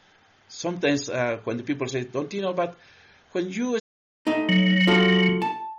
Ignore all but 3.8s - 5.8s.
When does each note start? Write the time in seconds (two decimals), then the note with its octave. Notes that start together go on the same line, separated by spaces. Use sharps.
4.27 A3 D#4
4.49 F#3
4.87 F4 F#4 A4
5.42 A5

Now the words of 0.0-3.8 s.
Sometimes uh, when the people say, don't you know, but when you